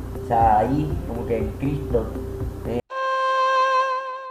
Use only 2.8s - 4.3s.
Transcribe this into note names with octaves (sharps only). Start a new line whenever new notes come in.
C5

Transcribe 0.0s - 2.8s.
o sea, ahí, como que en Cristo, en